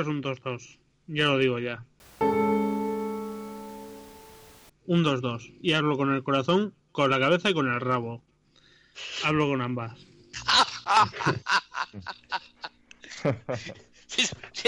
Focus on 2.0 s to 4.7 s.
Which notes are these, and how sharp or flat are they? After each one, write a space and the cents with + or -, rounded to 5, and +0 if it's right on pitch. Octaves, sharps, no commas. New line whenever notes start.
G#3 +0 C#4 +0 A4 +0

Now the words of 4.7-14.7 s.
un 2-2. Y hablo con el corazón, con la cabeza y con el rabo. Hablo con ambas. si,